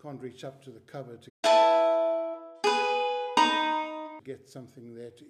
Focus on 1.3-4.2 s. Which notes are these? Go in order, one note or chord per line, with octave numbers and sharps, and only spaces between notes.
E4 B4 E5 A5
G#4 B4
D#4 A#5 B5 D#6